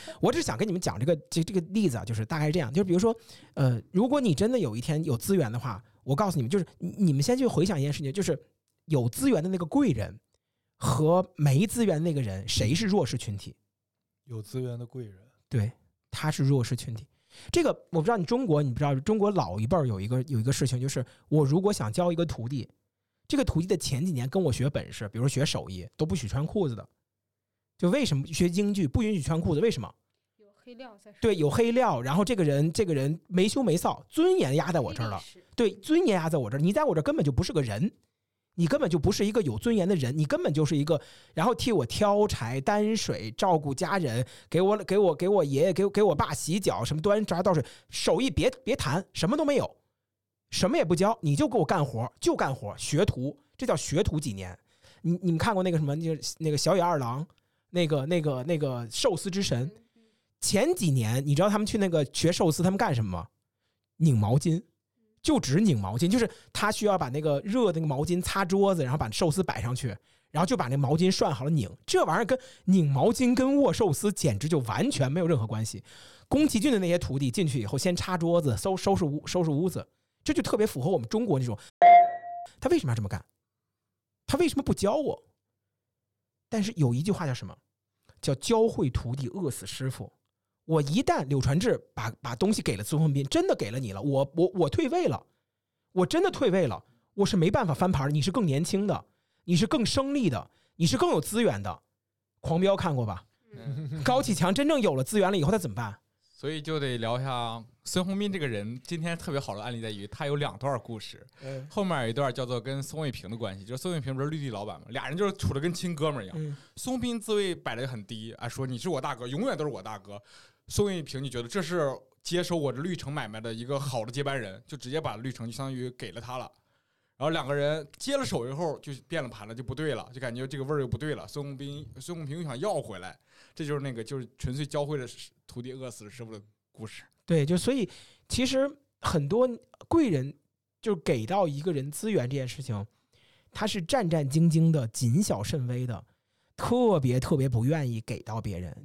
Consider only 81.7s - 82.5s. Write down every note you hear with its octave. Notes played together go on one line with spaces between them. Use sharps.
F5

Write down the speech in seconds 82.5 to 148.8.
他为什么要这么干？他为什么不教我？但是有一句话叫什么？叫教会徒弟饿死师傅。我一旦柳传志把把东西给了孙宏斌，真的给了你了，我我我退位了。我真的退位了，我是没办法翻盘。你是更年轻的，你是更生力的，你是更有资源的。狂飙看过吧？高启强真正有了资源了以后，他怎么办？所以就得聊一下孙宏斌这个人。今天特别好的案例在于，他有两段故事。后面有一段叫做跟宋卫平的关系，就是宋卫平不是绿地老板嘛，俩人就是处的跟亲哥们儿一样。孙宏斌自位摆的很低啊，说你是我大哥，永远都是我大哥。宋卫平就觉得这是。接手我这绿城买卖的一个好的接班人，就直接把绿城就相当于给了他了。然后两个人接了手以后，就变了盘了，就不对了，就感觉这个味儿又不对了。孙宏斌、孙宏平又想要回来，这就是那个就是纯粹教会了徒弟饿死师傅的故事。对，就所以其实很多贵人就给到一个人资源这件事情，他是战战兢兢的、谨小慎微的，特别特别不愿意给到别人。